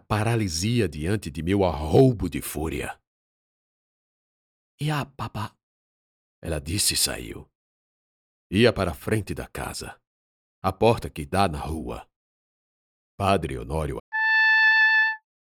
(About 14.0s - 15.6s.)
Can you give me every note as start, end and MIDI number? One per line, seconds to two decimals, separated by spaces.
14.15 15.12 81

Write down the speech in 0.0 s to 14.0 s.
paralisia diante de meu arroubo de fúria. E a papá? Ela disse e saiu. Ia para a frente da casa, a porta que dá na rua. Padre Honório